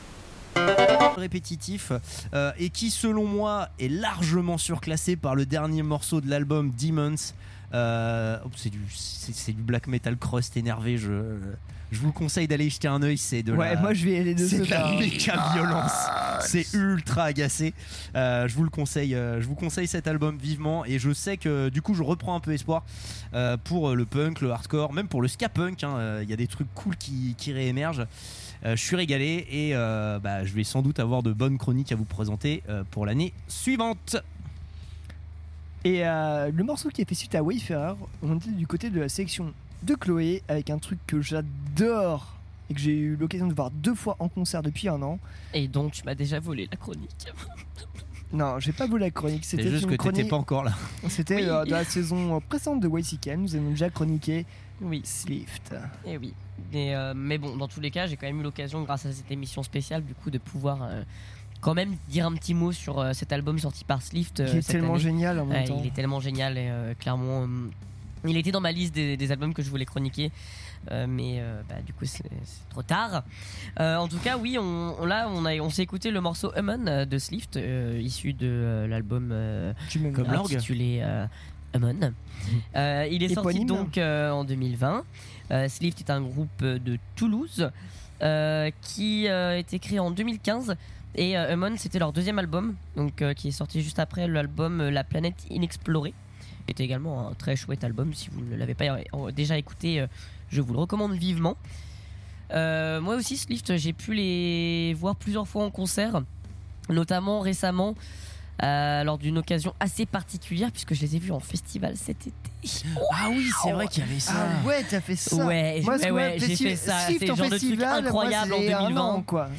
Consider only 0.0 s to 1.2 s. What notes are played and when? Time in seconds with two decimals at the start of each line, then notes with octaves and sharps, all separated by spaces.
0.56 F3
0.67 G3
0.78 G3 B3
0.88 A3 C4
1.00 B3 D4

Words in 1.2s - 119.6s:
répétitif, et qui selon moi est largement surclassé par le dernier morceau de l'album Demons. Oh, c'est du black metal crust énervé. Je, je vous le conseille d'aller y jeter un oeil. C'est de Ouais, la, moi, je vais aller de c'est de la pas. méca violence. C'est ultra agacé. Euh, je vous le conseille. euh, je vous conseille cet album vivement. Et je sais que du coup, je reprends un peu espoir euh, pour le punk, le hardcore, même pour le ska punk. hein. Euh, Il y a des trucs cool qui, qui réémergent. Euh, je suis régalé et euh, bah, je vais sans doute avoir de bonnes chroniques à vous présenter euh, pour l'année suivante. Et euh, le morceau qui a fait suite à Wayfarer, on était du côté de la sélection de Chloé avec un truc que j'adore et que j'ai eu l'occasion de voir deux fois en concert depuis un an. Et donc tu m'as déjà volé la chronique. Non, j'ai pas volé la chronique, c'était juste une que t'étais chronique. pas encore là. C'était Oui. euh, de la saison euh, précédente de YCKM, nous avons déjà chroniqué Oui. Slift. Et oui. Et, euh, mais bon, dans tous les cas, j'ai quand même eu l'occasion, grâce à cette émission spéciale, du coup, de pouvoir euh, quand même dire un petit mot sur euh, cet album sorti par Slift. euh, Qui est cette tellement année. génial en même temps. Il est tellement génial et euh, clairement, euh, il était dans ma liste des, des albums que je voulais chroniquer. Euh, mais euh, bah, du coup c'est trop tard. Euh, en tout cas oui, on, on- là on, a- on s'est écouté le morceau Human de Slift, issu de l'album Comme l'orgue. intitulé Human. Il est sorti donc en 2020. Euh, Slift est un groupe de Toulouse qui a été créé en 2015 et Human c'était leur deuxième album donc qui est sorti juste après l'album La planète inexplorée qui était également un très chouette album si vous ne l'avez pas déjà écouté euh, je vous le recommande vivement Euh, moi aussi Slift j'ai pu les voir plusieurs fois en concert notamment récemment euh, lors d'une occasion assez particulière puisque je les ai vus en festival cet été Ah oui, c'est vrai qu'il y avait ça. Ah ouais, t'as fait ça. Ouais, moi, ouais, j'ai fait ça. Slift C'est genre de truc incroyable en c'est un 2020. an, quoi.